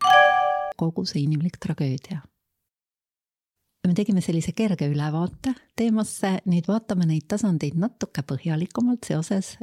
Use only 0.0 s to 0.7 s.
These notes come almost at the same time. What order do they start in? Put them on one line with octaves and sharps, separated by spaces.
D6 F#5 G5 G#6 D5